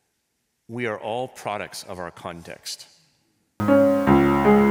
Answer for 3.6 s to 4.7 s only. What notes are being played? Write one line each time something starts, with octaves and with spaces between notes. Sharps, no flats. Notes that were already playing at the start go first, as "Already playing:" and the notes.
Already playing: G#2
C#4
C#2
G#3